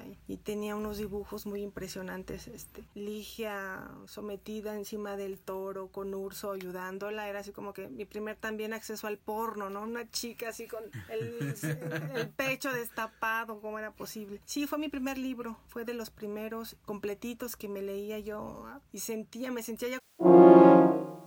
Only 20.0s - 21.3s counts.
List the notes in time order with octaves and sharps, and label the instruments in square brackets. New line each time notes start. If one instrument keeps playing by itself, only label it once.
[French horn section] D#3 F3 F#3 C#4 E4 F4